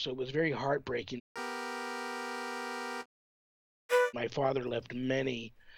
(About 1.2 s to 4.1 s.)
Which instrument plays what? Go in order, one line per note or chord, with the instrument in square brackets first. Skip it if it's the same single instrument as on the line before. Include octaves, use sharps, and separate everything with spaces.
[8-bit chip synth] B3 G4 A#4
[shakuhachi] B4 [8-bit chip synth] D5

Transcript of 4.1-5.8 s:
My father left many